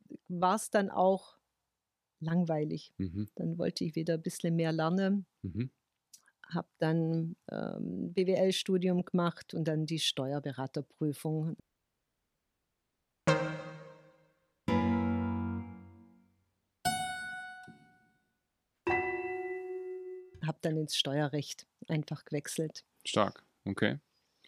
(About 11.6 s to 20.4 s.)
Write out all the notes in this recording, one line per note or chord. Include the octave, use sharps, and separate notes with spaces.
D#3 C5 E6
F#2 A#3 E4 A#4 B4
F#5
F4 F#4 F#5 B6 E7